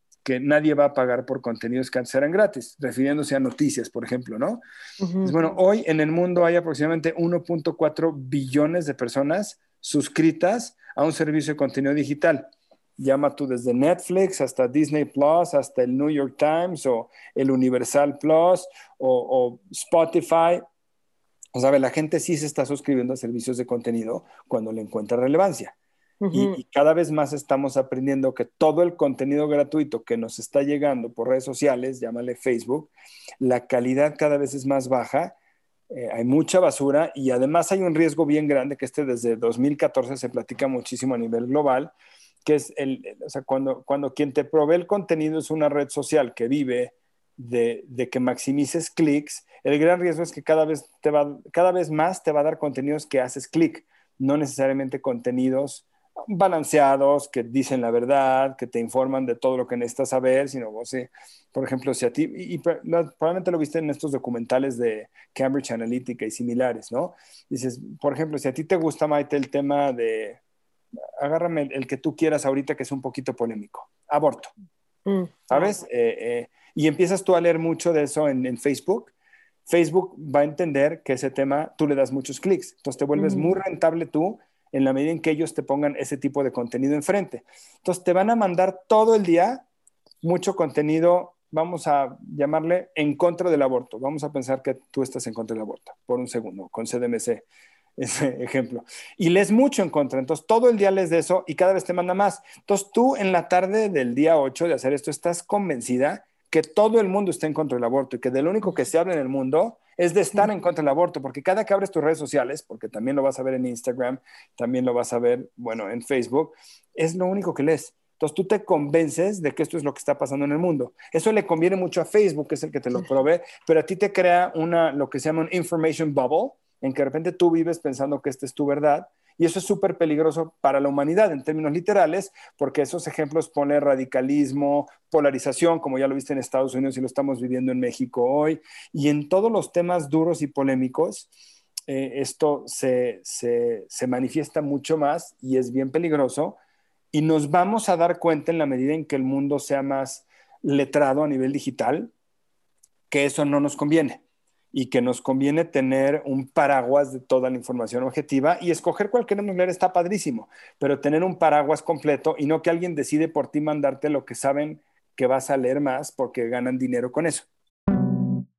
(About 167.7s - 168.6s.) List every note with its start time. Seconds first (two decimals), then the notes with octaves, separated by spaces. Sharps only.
167.88 G3
167.91 B3
167.94 F#3
167.97 C3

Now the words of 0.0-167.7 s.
que nadie va a pagar por contenidos que antes eran gratis, refiriéndose a noticias, por ejemplo, ¿no? Pues bueno, hoy en el mundo hay aproximadamente 1.4 billones de personas suscritas a un servicio de contenido digital. Llama tú desde Netflix hasta Disney Plus, hasta el New York Times o el Universal Plus o, o Spotify. O sea, la gente sí se está suscribiendo a servicios de contenido cuando le encuentra relevancia y, cada vez más estamos aprendiendo que todo el contenido gratuito que nos está llegando por redes sociales, llámale Facebook, la calidad cada vez es más baja, eh, hay mucha basura y además hay un riesgo bien grande que este desde 2014 se platica muchísimo a nivel global, que es el, o sea, cuando, cuando quien te provee el contenido es una red social que vive de, de, que maximices clics, el gran riesgo es que cada vez, te va, cada vez más te va a dar contenidos que haces clic, no necesariamente contenidos balanceados, que dicen la verdad, que te informan de todo lo que necesitas saber, sino, o sea, por ejemplo, si a ti, y, probablemente lo viste en estos documentales de Cambridge Analytica y similares, ¿no? Dices, por ejemplo, si a ti te gusta, Maite, el tema de, agárrame el, que tú quieras ahorita, que es un poquito polémico, aborto, mm. ¿sabes? Eh, eh, y empiezas tú a leer mucho de eso en, Facebook, Facebook va a entender que ese tema tú le das muchos clics, entonces te vuelves muy rentable tú en la medida en que ellos te pongan ese tipo de contenido enfrente. Entonces te van a mandar todo el día mucho contenido, vamos a llamarle en contra del aborto. Vamos a pensar que tú estás en contra del aborto, por un segundo, con CDMC, ese ejemplo. Y lees mucho en contra, entonces todo el día lees de eso y cada vez te manda más. Entonces tú en la tarde del día 8 de hacer esto estás convencida que todo el mundo está en contra del aborto y que de lo único que se habla en el mundo es de estar en contra del aborto, porque cada que abres tus redes sociales, porque también lo vas a ver en Instagram, también lo vas a ver, bueno, en Facebook, es lo único que lees. Entonces tú te convences de que esto es lo que está pasando en el mundo. Eso le conviene mucho a Facebook, que es el que te lo provee, pero a ti te crea una, lo que se llama un information bubble, en que de repente tú vives pensando que esta es tu verdad y eso es súper peligroso para la humanidad en términos literales, porque esos ejemplos ponen radicalismo, polarización, como ya lo viste en Estados Unidos y lo estamos viviendo en México hoy, y en todos los temas duros y polémicos. eh, esto se, se manifiesta mucho más y es bien peligroso y nos vamos a dar cuenta en la medida en que el mundo sea más letrado a nivel digital, que eso no nos conviene y que nos conviene tener un paraguas de toda la información objetiva y escoger cuál queremos leer está padrísimo, pero tener un paraguas completo y no que alguien decide por ti mandarte lo que saben que vas a leer más porque ganan dinero con eso.